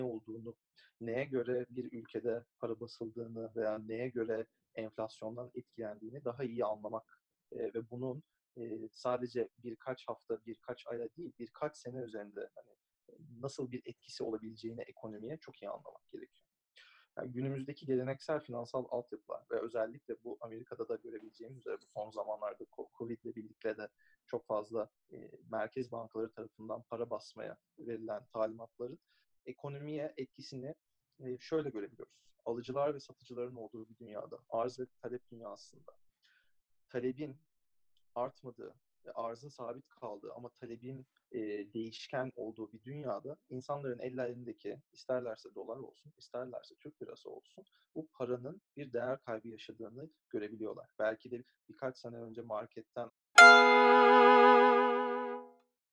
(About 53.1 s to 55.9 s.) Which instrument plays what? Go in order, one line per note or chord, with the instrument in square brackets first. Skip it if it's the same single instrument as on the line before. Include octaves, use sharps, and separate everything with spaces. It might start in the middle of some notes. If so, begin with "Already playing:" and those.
[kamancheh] B3 G#4 [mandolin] F5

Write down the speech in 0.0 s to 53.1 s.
olduğunu, neye göre bir ülkede para basıldığını veya neye göre enflasyondan etkilendiğini daha iyi anlamak e, ve bunun e, sadece birkaç hafta, birkaç aya değil, birkaç sene üzerinde hani nasıl bir etkisi olabileceğini ekonomiye çok iyi anlamak gerekiyor. Yani günümüzdeki geleneksel finansal altyapılar ve özellikle bu Amerika'da da görebileceğimiz üzere bu son zamanlarda Covid ile birlikte de çok fazla e, merkez bankaları tarafından para basmaya verilen talimatların ekonomiye etkisini e, şöyle görebiliyoruz. Alıcılar ve satıcıların olduğu bir dünyada, arz ve talep dünyasında talebin artmadığı arzın sabit kaldığı ama talebin e, değişken olduğu bir dünyada insanların ellerindeki isterlerse dolar olsun, isterlerse Türk lirası olsun bu paranın bir değer kaybı yaşadığını görebiliyorlar. Belki de birkaç sene önce marketten